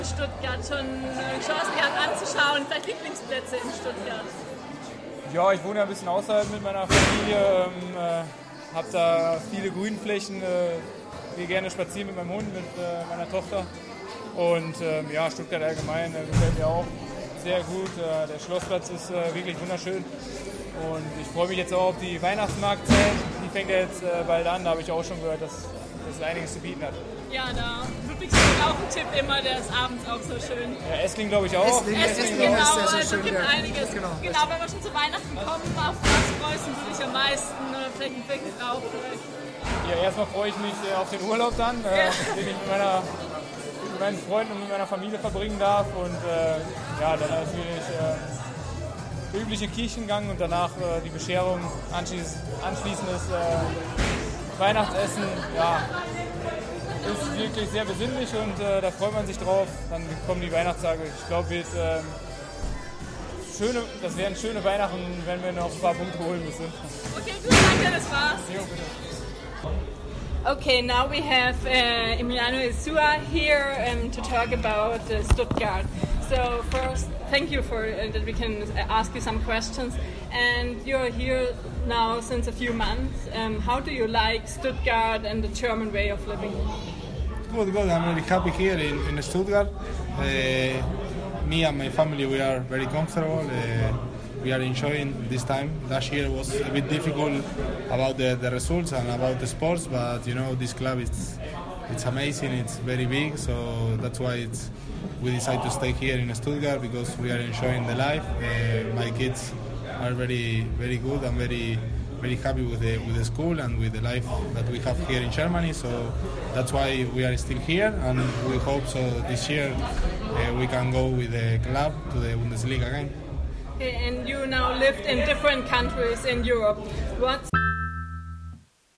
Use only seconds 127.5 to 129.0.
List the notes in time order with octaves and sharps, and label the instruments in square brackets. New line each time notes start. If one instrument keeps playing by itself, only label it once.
[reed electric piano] E2 E6 G6 A6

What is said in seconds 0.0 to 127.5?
Stuttgart, schon Chancen gehabt anzuschauen, vielleicht Lieblingsplätze in Stuttgart. Ja, ich wohne ja ein bisschen außerhalb mit meiner Familie, ähm, äh, habe da viele Grünflächen, äh, gehe gerne spazieren mit meinem Hund, mit äh, meiner Tochter. Und ähm, ja, Stuttgart allgemein äh, gefällt mir auch sehr gut. Äh, der Schlossplatz ist äh, wirklich wunderschön. Und ich freue mich jetzt auch auf die Weihnachtsmarktzeit. Die fängt ja jetzt bald an, da habe ich auch schon gehört, dass das einiges zu bieten hat. Ja, da Ludwigsburg auch ein Tipp immer, der ist abends auch so schön. Ja, Essling glaube ich auch. Essling, Essling, Essling genau, ist also schön, gibt ja. einiges. Genau, genau, wenn wir schon zu Weihnachten kommen, auf was freust du dich am meisten? Blick drauf? Ja, erstmal freue ich mich äh, auf den Urlaub dann, äh, den ich mit, meiner, mit meinen Freunden und mit meiner Familie verbringen darf. Und äh, ja, dann natürlich äh, übliche Kirchengang und danach äh, die Bescherung, anschließend, anschließendes äh, Weihnachtsessen. Ja, ist wirklich sehr besinnlich und da freut man sich drauf. Dann kommen die Weihnachtstage. Ich glaube, wird ähm, schöne, das wären schöne Weihnachten, wenn wir noch ein paar Punkte holen müssen. Okay, gut, danke, das war's. Jo, bitte. Okay, now we have uh, Emiliano Isua here um, to talk about uh, Stuttgart. So first, thank you for uh, that we can ask you some questions. And you're here now since a few months. Um, how do you like Stuttgart and the German way of living? Good, good. I'm really happy here in, in Stuttgart. Uh, me and my family, we are very comfortable. Uh, we are enjoying this time. Last year was a bit difficult about the, the results and about the sports, but you know this club is it's amazing. It's very big, so that's why it's we decided to stay here in Stuttgart because we are enjoying the life. Uh, my kids are very very good and very very happy with the with the school and with the life that we have here in Germany. So that's why we are still here, and we hope so this year uh, we can go with the club to the Bundesliga again. Okay, and you now lived in different countries in Europe. What's